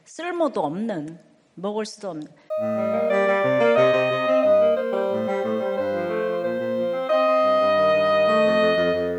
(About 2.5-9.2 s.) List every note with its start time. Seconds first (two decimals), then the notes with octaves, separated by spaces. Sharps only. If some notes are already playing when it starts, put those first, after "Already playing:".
Already playing: D#5
2.60 A2
2.76 G3
2.93 A#3
3.10 G3 D5
3.27 G3
3.43 C3
3.60 A#3
3.76 C3 D#5
3.93 C3
4.10 C3
4.27 C4
4.43 G2 D#5
4.60 A#3
4.76 A#3 C5
4.93 G3
5.10 A2
5.26 G3
5.43 A2
5.60 G3
5.76 G2 C5
5.93 F3
6.10 A3
6.27 F3
6.43 A#2 C5
6.59 A#2
6.76 F3
6.94 C4
7.10 C4 D#5
7.26 C4
7.43 G2
7.60 G2
7.77 D#3
7.93 G2
8.10 D#3
8.27 A3
8.44 F2
8.59 F2
8.76 F2
8.93 F2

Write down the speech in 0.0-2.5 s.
쓸모도 없는, 먹을 수도 없는,